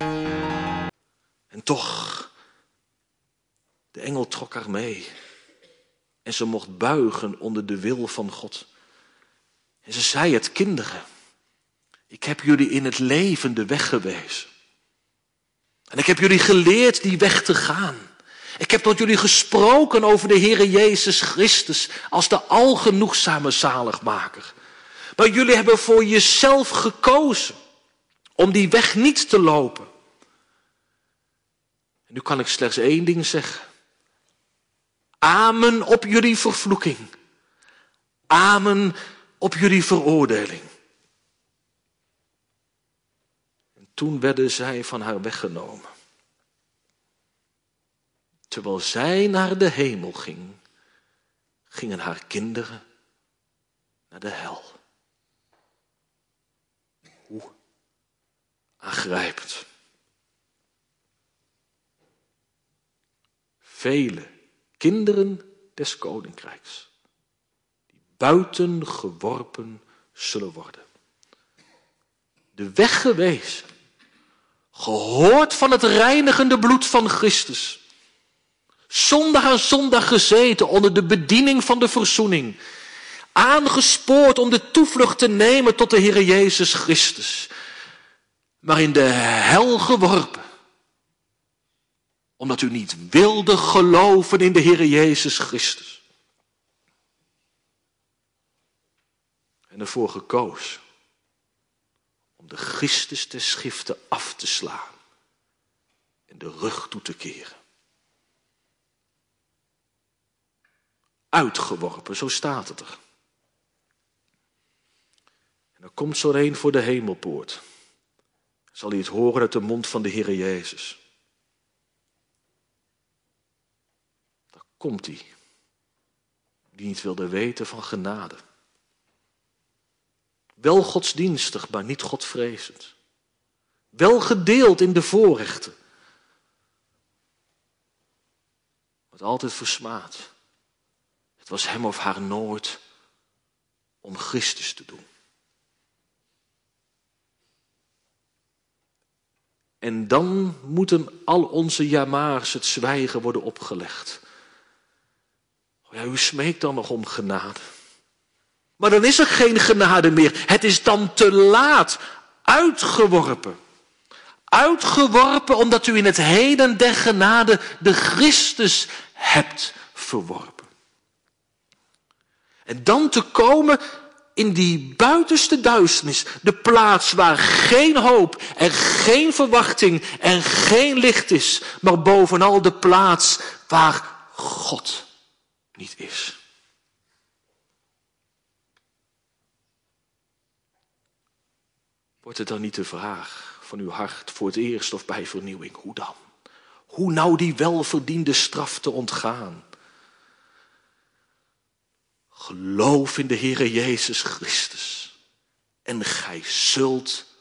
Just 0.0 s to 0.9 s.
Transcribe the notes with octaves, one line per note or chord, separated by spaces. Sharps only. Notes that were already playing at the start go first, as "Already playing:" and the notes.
D#3 G#5
F2
A#5
F2 G#5
G#5